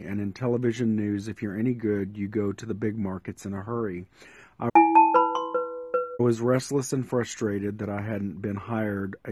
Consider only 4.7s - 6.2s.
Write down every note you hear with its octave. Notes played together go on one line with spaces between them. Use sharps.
E4 G#5
A5
B4 B5
C6
B4
B4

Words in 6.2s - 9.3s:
was restless and frustrated that I hadn't been hired a